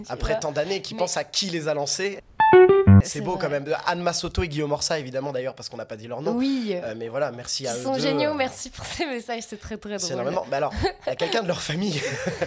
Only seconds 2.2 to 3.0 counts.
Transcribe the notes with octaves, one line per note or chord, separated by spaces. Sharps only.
A5
F#4
G4
G2